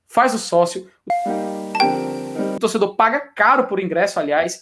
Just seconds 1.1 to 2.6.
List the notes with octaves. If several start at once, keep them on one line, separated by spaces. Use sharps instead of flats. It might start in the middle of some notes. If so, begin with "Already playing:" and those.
Already playing: F5
G3 A#3 D#4 G4
A5
D3 F3 C4 G4 A#4 G5
G3 C4 D#4 A#4